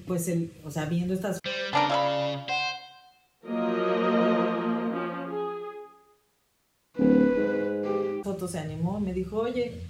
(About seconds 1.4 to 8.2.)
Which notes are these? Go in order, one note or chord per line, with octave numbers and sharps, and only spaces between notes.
G3 C5
C#3 B3 D4 A#4 A5
F4 D5 E5 B5
C5 F#5
F3 F#3 A#3 A#4 D#5
F3 C#4
G#4
D1 B4
G#2
G4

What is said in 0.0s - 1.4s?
pues él, o sea, viendo estas